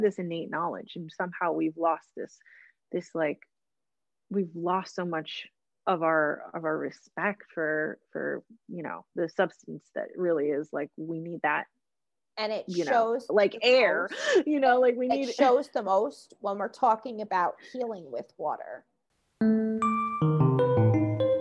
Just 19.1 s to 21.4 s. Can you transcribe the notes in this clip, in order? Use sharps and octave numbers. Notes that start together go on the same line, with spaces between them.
A3
D6
D#3
C3
B4
A2
D#4
C5